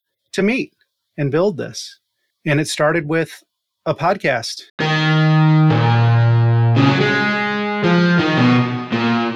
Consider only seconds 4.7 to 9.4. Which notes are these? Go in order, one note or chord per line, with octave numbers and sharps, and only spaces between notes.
D#3
A#2
C#3
F#3
G#3
F3
D#3
B2
A#2